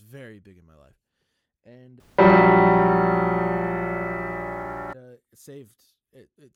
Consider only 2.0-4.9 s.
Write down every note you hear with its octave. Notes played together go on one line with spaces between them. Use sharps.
A#1 F#3 G3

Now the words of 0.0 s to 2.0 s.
very big in my life, and